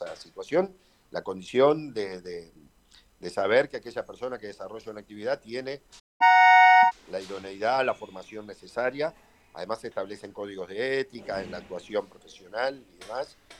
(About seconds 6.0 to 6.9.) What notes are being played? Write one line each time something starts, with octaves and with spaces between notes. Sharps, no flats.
F#5 A#5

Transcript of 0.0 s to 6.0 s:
situación, la condición de, de, saber que aquella persona que desarrolla una actividad tiene